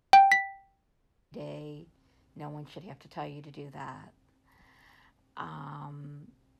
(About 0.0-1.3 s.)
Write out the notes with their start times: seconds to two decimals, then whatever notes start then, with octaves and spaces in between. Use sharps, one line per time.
0.13 G5
0.32 B6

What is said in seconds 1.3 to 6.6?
day. No one should have to tell you to do that. Um,